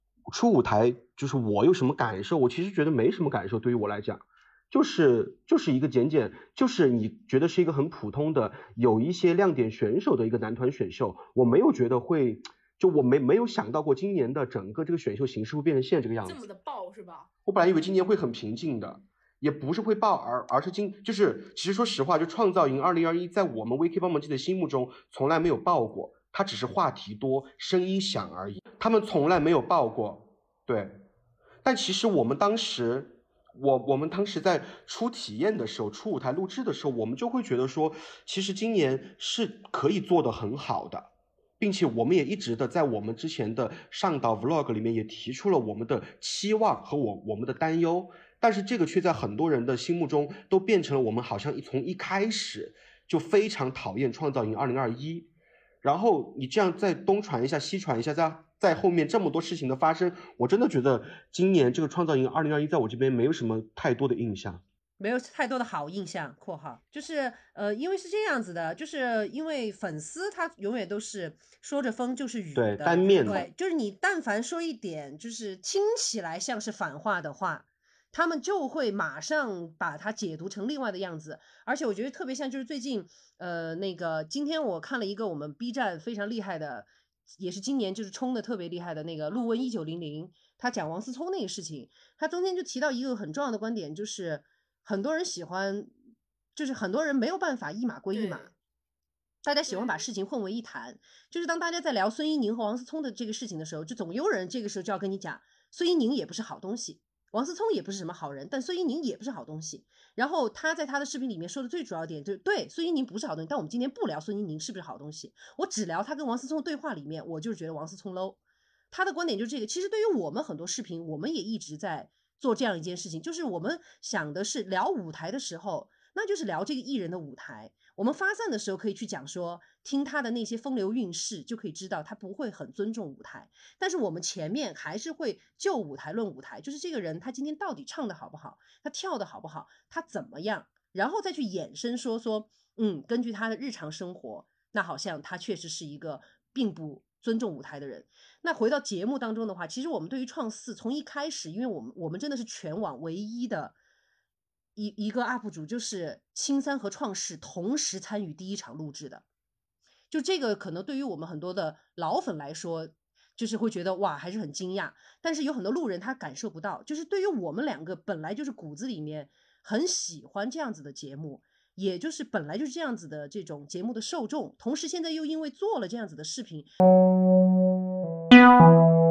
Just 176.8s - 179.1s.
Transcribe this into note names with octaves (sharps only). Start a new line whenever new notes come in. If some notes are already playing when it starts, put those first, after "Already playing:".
Already playing: F#3
E3
B3
E3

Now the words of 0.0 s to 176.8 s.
出舞台，就是我有什么感受？我其实觉得没什么感受，对于我来讲。就是就是一个简简，就是你觉得是一个很普通的，有一些亮点选手的一个男团选秀，我没有觉得会，就我没没有想到过今年的整个这个选秀形式会变成现在这个样子这。么的爆是吧？我本来以为今年会很平静的，也不是会爆，而而是今就是其实说实话，就创造营二零二一在我们 VK 帮忙记的心目中从来没有爆过，它只是话题多、声音响而已，他们从来没有爆过。对，但其实我们当时。我我们当时在出体验的时候，出舞台录制的时候，我们就会觉得说，其实今年是可以做得很好的，并且我们也一直的在我们之前的上岛 vlog 里面也提出了我们的期望和我我们的担忧，但是这个却在很多人的心目中都变成了我们好像一从一开始 就非常讨厌创造营二零二一，然后你这样再东传一下西传一下，在在后面这么多事情的发生，我真的觉得今年这个创造营二零二一在我这边没有什么太多的印象。没有太多的好印象。（括号就是呃，因为是这样子的，就是因为粉丝他永远都是说着风就是雨对的，单面的对，就是你但凡说一点就是听起来像是反话的话，他们就会马上把它解读成另外的样子。而且我觉得特别像就是最近呃那个今天我看了一个我们 B 站非常厉害的。也是今年就是冲的特别厉害的那个陆温一九零零，他讲王思聪那个事情，他中间就提到一个很重要的观点，就是很多人喜欢，就是很多人没有办法一码归一码，大家喜欢把事情混为一谈。就是当大家在聊孙一宁和王思聪的这个事情的时候，就总有人这个时候就要跟你讲，孙一宁也不是好东西，王思聪也不是什么好人，但孙一宁也不是好东西。然后他在他的视频里面说的最主要点就是，对孙一宁不是好东西，但我们今天不聊孙一宁是不是好东西，我只聊他跟王思聪的对话里面，我就是觉得王思聪 low。他的观点就是这个。其实对于我们很多视频，我们也一直在做这样一件事情，就是我们想的是聊舞台的时候，那就是聊这个艺人的舞台。我们发散的时候可以去讲说，听他的那些风流韵事，就可以知道他不会很尊重舞台。但是我们前面还是会就舞台论舞台，就是这个人他今天到底唱的好不好，他跳的好不好，他怎么样，然后再去衍生说说，嗯，根据他的日常生活，那好像他确实是一个并不尊重舞台的人。那回到节目当中的话，其实我们对于创四从一开始，因为我们我们真的是全网唯一的 一一个 UP 主，就是青三和创世同时参与第一场录制的。就这个可能对于我们很多的老粉来说，就是会觉得哇还是很惊讶，但是有很多路人他感受不到。就是对于我们两个本来就是骨子里面很喜欢这样子的节目，也就是本来就是这样子的这种节目的受众，同时现在又因为做了这样子的视频，